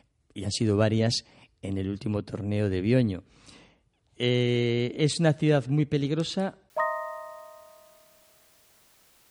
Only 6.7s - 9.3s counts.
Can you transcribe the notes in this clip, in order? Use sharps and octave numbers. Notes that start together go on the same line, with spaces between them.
D#5 E5 A#5 C6 D#6 A#6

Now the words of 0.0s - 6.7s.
y han sido varias en el último torneo de Bioño. Eh, es una ciudad muy peligrosa.